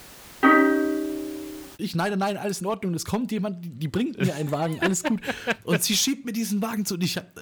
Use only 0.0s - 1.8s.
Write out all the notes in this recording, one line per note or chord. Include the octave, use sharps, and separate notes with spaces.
C#4 D#4 G4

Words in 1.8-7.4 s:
Und ich, nein, nein, alles in Ordnung. Es kommt jemand, die, die bringt mir einen Wagen, alles gut. Und sie schiebt mir diesen Wagen zu und ich